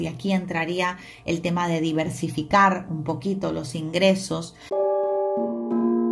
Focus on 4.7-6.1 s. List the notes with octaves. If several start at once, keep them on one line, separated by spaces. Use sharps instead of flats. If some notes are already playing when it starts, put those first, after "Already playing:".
G4 D5 G#5
G4 D5 G#5
A#3 F4 G#4
A#3 F4 G#4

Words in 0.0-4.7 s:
Y aquí entraría el tema de diversificar un poquito los ingresos.